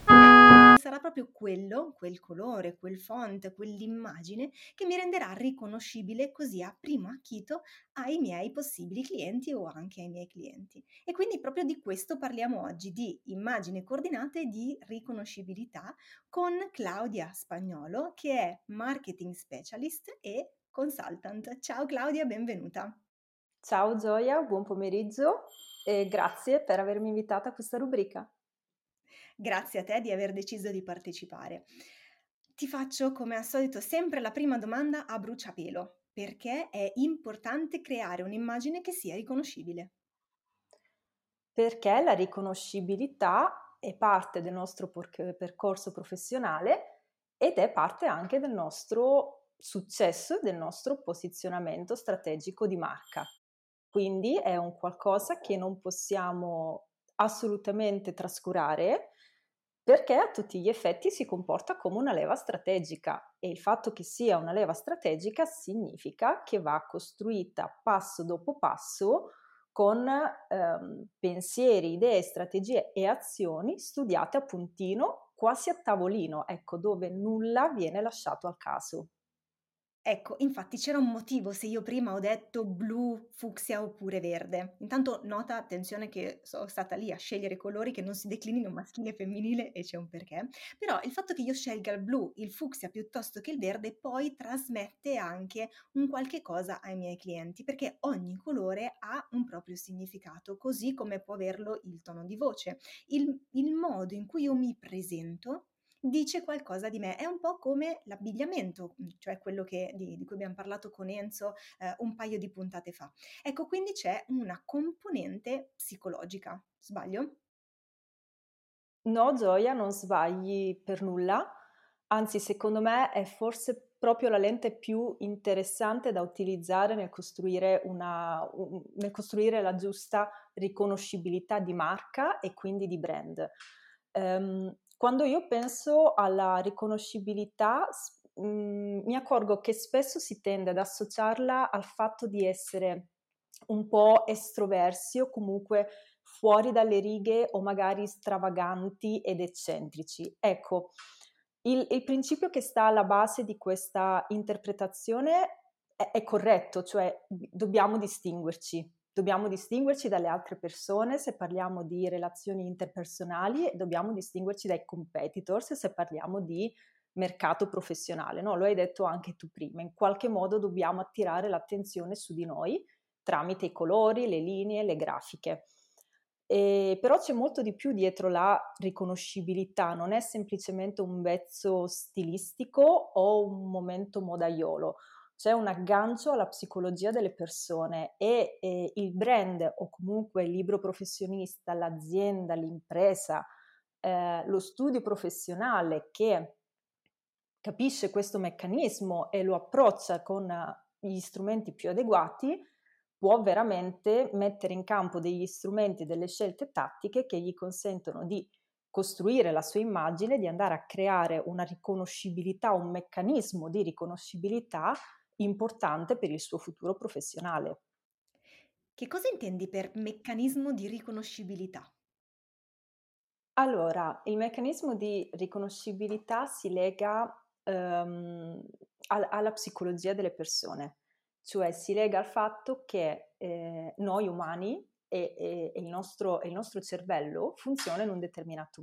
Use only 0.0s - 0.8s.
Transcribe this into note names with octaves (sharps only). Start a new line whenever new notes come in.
B2 B3 F#4 G#4
B2 B3 F#4